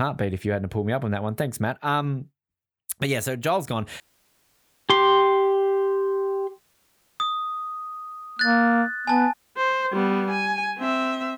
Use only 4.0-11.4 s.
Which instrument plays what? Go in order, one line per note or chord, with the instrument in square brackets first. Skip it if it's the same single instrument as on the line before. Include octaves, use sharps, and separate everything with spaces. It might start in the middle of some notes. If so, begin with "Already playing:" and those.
[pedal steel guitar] G4 C6
[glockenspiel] D#6
[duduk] A#3 [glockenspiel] F#6 A6
[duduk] B3 [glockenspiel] G#5 A5
[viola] C5
G3 B3
G#5
C4 E5